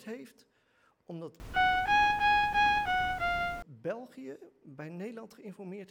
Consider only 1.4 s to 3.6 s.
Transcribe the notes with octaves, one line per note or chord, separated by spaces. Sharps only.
F#5
G#5
G#5
G#5
F#5
F5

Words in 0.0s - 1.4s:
heeft, omdat